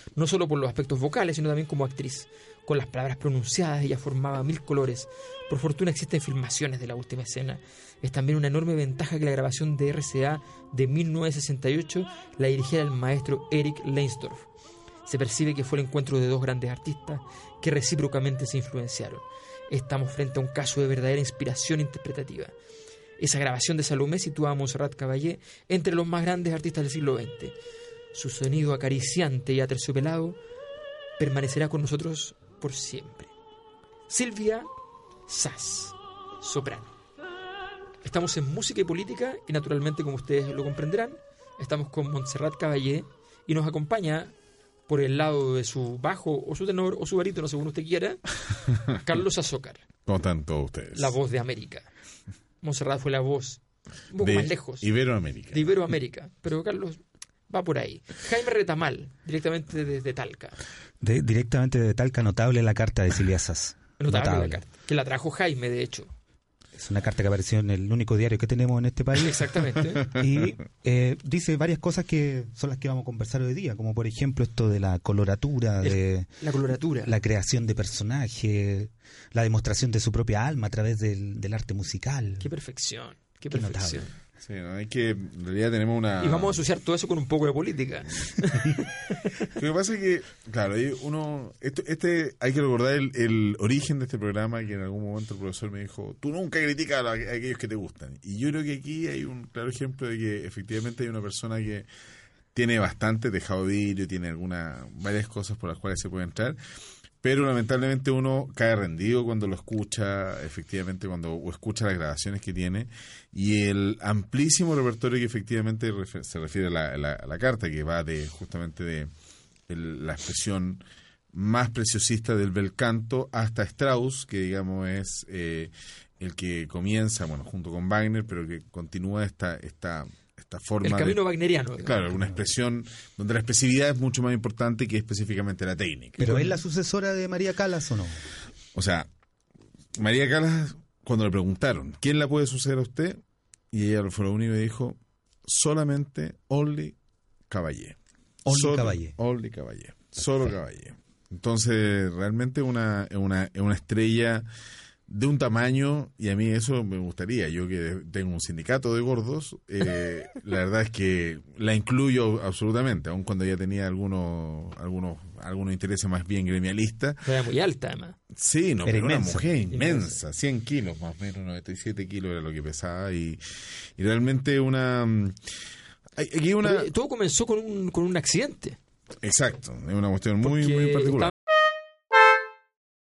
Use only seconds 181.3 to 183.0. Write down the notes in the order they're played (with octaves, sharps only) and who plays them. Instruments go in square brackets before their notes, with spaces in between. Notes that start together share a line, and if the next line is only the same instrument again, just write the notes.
[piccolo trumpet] D#5
[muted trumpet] A4 [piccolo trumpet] C5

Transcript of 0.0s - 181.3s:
No solo por los aspectos vocales, sino también como actriz. Con las palabras pronunciadas ella formaba mil colores. Por fortuna existen filmaciones de la última escena. Es también una enorme ventaja que la grabación de RCA de 1968 la dirigiera el maestro Eric Leinsdorf. Se percibe que fue el encuentro de dos grandes artistas que recíprocamente se influenciaron. Estamos frente a un caso de verdadera inspiración interpretativa. Esa grabación de Salomé sitúa a Montserrat Caballé entre los más grandes artistas del siglo XX su sonido acariciante y aterciopelado permanecerá con nosotros por siempre. Silvia Sass, soprano. Estamos en música y política y naturalmente, como ustedes lo comprenderán, estamos con Montserrat Caballé y nos acompaña por el lado de su bajo o su tenor o su barítono, según usted quiera, Carlos Azócar. Como tanto ustedes. La voz de América. Montserrat fue la voz un poco más lejos. Iberoamérica. De Iberoamérica. Pero Carlos va por ahí. Jaime Retamal, directamente desde Talca. directamente desde Talca, notable la carta de Silvia Sass. Notable, La carta, que la trajo Jaime, de hecho. Es una carta que apareció en el único diario que tenemos en este país. Exactamente. Y eh, dice varias cosas que son las que vamos a conversar hoy día, como por ejemplo esto de la coloratura, de La coloratura. la creación de personajes, la demostración de su propia alma a través del, del arte musical. Qué perfección. Qué Qué perfección. notable. Sí, ¿no? hay que, en realidad tenemos una... Y vamos a asociar todo eso con un poco de política. Lo que pasa es que, claro, uno, esto, este, hay que recordar el, el origen de este programa que en algún momento el profesor me dijo, tú nunca criticas a, aquellos que te gustan. Y yo creo que aquí hay un claro ejemplo de que efectivamente hay una persona que tiene bastante tejado vidrio, tiene algunas, varias cosas por las cuales se puede entrar. Pero lamentablemente uno cae rendido cuando lo escucha, efectivamente, cuando escucha las grabaciones que tiene. Y el amplísimo repertorio que efectivamente se refiere a la, la- a la carta, que va de justamente de la expresión más preciosista del bel canto hasta Strauss, que digamos es eh, el que comienza, bueno, junto con Wagner, pero que continúa esta, esta, esta forma El de- camino wagneriano. Claro, una expresión donde la expresividad es mucho más importante que específicamente la técnica. ¿Pero es la sucesora de María Calas o no? O sea, María Calas, cuando le preguntaron, ¿quién la puede suceder a usted? Y ella fue lo único que dijo, solamente Only Caballé. Only Solo- Caballé. Only Caballé. Solo Caballé. Entonces, realmente una, es una, es una estrella de un tamaño, y a mí eso me gustaría. Yo que tengo un sindicato de gordos, eh, la verdad es que la incluyo absolutamente, aun cuando ella tenía algunos, algunos, algunos intereses más bien gremialistas. Era muy alta, además. Sí, no, Era pero una mujer inmensa, Inmensa. 100 kilos más o menos, 97 kilos era lo que pesaba y, y realmente una... mm, Aquí una... Todo comenzó con un, con un accidente. Exacto, es una cuestión muy, porque muy particular.